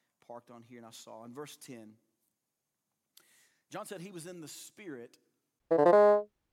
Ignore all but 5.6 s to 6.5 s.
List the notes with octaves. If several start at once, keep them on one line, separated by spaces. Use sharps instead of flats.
E3
D3
F3
G#3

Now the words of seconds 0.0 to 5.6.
parked on here and I saw. In verse 10, John said he was in the Spirit